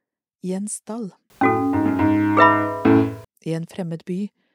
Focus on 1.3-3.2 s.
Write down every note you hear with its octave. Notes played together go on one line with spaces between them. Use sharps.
F#2 A2 C#4 F#4 A4
G#2
F#2
G#2
G#4 B4 E5 B5
F#2 A2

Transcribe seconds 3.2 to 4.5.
i en fremmed by,